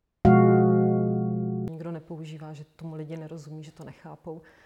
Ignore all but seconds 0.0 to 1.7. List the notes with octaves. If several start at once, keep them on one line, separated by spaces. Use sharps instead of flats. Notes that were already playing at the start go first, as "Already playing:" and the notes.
B2 F3 G#3 F#4 F5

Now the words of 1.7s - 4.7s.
nikdo nepoužívá, že tomu lidi nerozumí, že to nechápou.